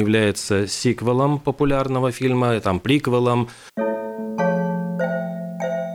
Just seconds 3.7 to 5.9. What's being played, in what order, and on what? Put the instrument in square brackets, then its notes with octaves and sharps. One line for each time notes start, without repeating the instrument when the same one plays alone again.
[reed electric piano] A3 [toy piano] E4 A4 C#5 E5
[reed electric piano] A3
[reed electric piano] F3 [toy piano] G#4 C#5 F5 A5 C#6
[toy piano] C5 E5 G5
C5 E5 G5